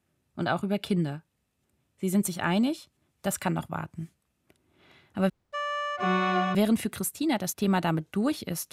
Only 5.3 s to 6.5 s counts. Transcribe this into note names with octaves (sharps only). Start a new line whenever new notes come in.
D5
F#3 F#4 D5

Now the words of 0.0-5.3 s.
Und auch über Kinder. Sie sind sich einig, das kann noch warten. Aber